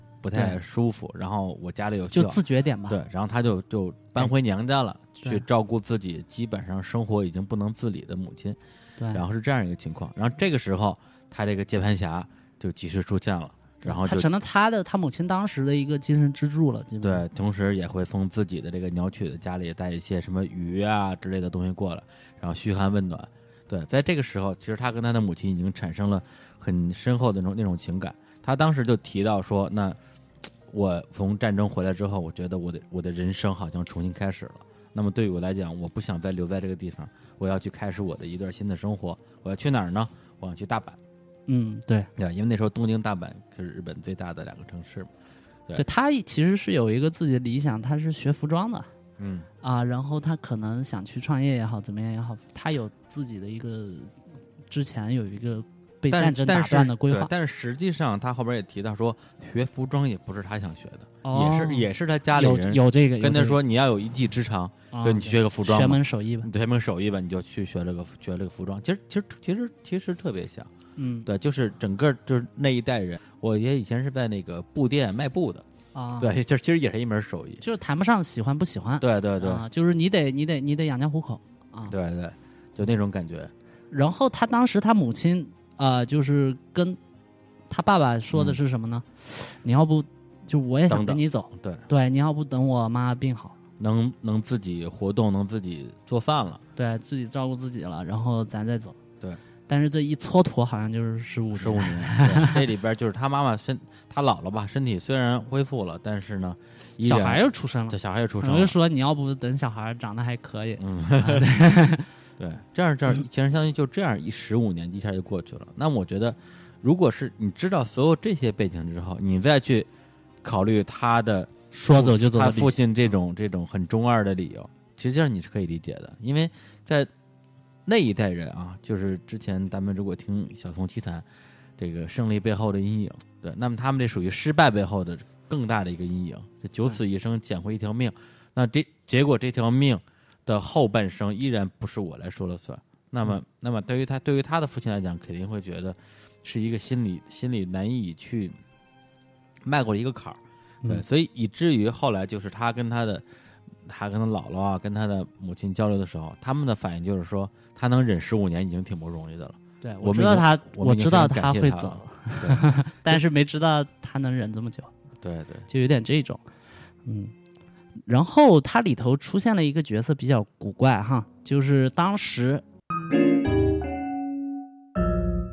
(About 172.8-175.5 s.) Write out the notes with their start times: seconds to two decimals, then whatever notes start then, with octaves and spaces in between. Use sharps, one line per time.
172.90 E3 D#6
173.10 E3 A3 A#3 C#4 D4 F4
173.44 D#2 G#2 C3 D#4 G4 G#6
173.81 C#4 F#5
174.95 A1 D2 F3 F#3 D#5 E6